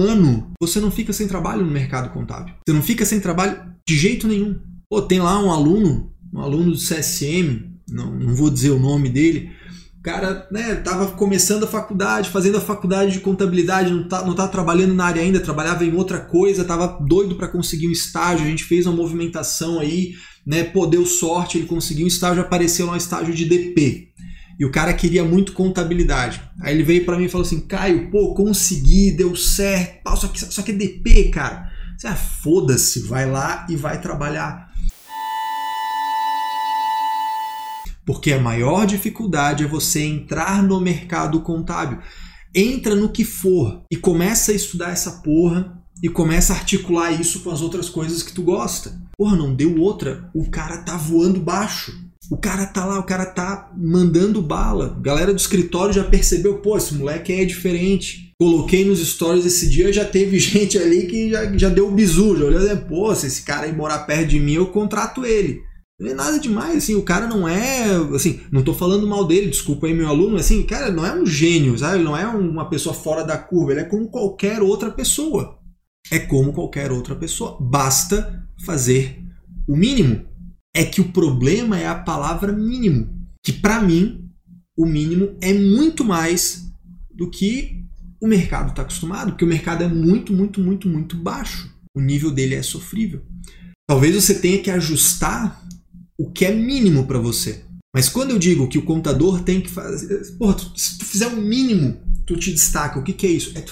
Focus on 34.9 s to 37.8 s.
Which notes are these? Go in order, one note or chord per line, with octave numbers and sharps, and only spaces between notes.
A5 B5